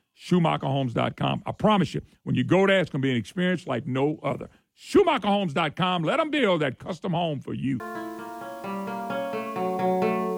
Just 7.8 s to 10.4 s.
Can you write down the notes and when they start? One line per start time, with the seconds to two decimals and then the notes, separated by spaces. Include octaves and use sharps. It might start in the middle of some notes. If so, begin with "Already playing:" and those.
Already playing: A3 F4
7.95 E4
8.18 A#3
8.41 C#4
8.64 G3
8.87 A#3
9.10 C#4
9.33 A3
9.56 F#3
9.79 F#3
10.02 A3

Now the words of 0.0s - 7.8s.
SchumacherHomes.com. I promise you, when you go there, it's going to be an experience like no other. SchumacherHomes.com. Let them build that custom home for you.